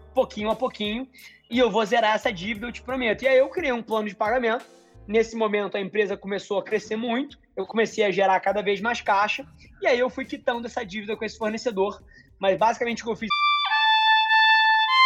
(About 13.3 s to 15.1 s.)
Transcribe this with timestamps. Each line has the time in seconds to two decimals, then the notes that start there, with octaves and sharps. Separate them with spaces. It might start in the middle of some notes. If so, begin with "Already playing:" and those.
Already playing: D6
13.65 G5
13.70 A5
14.28 A5
14.87 C6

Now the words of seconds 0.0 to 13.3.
pouquinho a pouquinho, e eu vou zerar essa dívida, eu te prometo. E aí eu criei um plano de pagamento. Nesse momento a empresa começou a crescer muito, eu comecei a gerar cada vez mais caixa, e aí eu fui quitando essa dívida com esse fornecedor. Mas basicamente o que eu fiz,